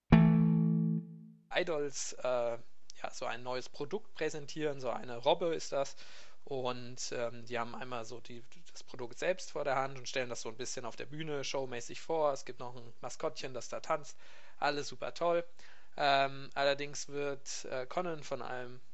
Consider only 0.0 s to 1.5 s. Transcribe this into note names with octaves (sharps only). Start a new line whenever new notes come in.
E3 A3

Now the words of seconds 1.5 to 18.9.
Idols äh, ja, so ein neues Produkt präsentieren, so eine Robbe ist das. Und ähm, die haben einmal so die, das Produkt selbst vor der Hand und stellen das so ein bisschen auf der Bühne showmäßig vor. Es gibt noch ein Maskottchen, das da tanzt. Alles super toll. Ähm, allerdings wird äh, Conan von einem